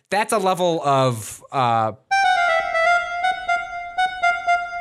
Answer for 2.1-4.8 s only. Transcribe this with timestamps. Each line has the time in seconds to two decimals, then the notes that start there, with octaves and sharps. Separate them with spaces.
2.11 G5
2.24 F#5
2.36 F5
2.48 E5
2.74 E5
2.86 F5
3.23 F#5
3.48 F5
3.98 F#5
4.23 F5
4.47 F5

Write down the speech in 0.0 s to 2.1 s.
That's a level of uh,